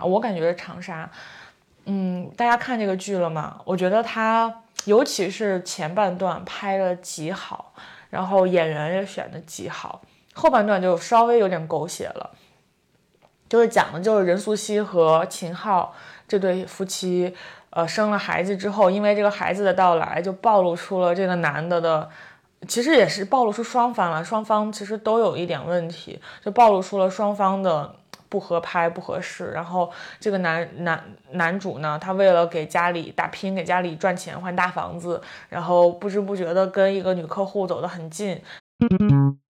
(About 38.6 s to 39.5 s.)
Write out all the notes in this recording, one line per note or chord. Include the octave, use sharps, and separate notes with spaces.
A#3
F#3
G#3
C#3